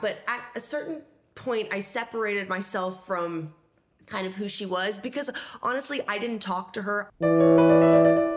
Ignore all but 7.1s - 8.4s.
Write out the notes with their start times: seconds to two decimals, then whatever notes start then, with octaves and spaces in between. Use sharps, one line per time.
7.22 E3 D5
7.40 C#5
7.58 B4
7.69 D5
7.81 E5
7.93 D5
8.05 D5
8.17 D5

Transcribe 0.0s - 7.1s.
But at a certain point, I separated myself from kind of who she was because honestly, I didn't talk to her.